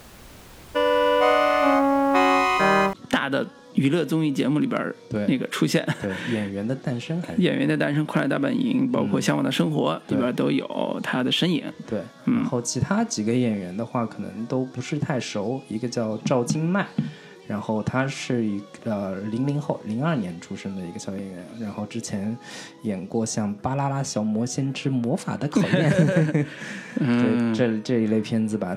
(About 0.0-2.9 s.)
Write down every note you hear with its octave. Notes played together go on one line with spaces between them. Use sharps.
D4 B4
D#5 F#5 C6
C#4
F#4 B5 C6 D#6
D#3 G3